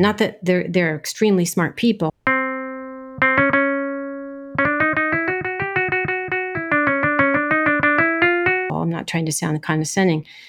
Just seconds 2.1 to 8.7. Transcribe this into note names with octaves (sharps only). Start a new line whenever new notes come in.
C4
C4
C#4
C#4
C#4
D4
D#4
D#4
E4
F#4
F#4
G4
F#4
F#4
F#4
F#4
E4
D4
C#4
D4
C#4
D4
D#4
D4
D4
E4
F4
F#4